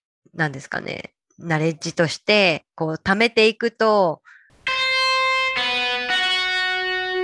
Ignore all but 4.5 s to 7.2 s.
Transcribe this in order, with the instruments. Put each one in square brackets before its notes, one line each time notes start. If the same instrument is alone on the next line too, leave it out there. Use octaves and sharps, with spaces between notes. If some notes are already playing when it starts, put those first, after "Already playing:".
[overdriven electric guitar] C5
B3
F#4